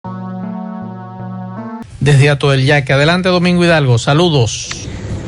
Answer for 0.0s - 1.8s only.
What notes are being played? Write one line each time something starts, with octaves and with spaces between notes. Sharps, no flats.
A#2 F#3
A3
A#2
A#2
A3 A#3